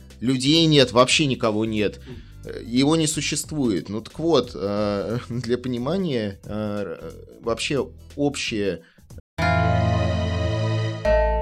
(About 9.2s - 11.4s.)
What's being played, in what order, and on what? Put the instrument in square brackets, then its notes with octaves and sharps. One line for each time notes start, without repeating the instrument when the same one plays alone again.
[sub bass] F2 [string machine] A2 D#5 B5 [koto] E3 F4
[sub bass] A1 [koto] A3 [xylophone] D#5